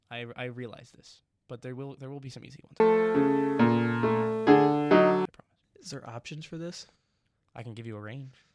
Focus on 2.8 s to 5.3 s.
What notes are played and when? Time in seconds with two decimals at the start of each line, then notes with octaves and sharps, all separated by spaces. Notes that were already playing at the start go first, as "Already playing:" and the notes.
Already playing: F3 A3 A4
3.15 C#3
3.59 A#2
4.03 A3
4.47 D3 G#4
4.91 F#3 D#4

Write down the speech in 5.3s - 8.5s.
I promise. is there options for this? I can give you a range.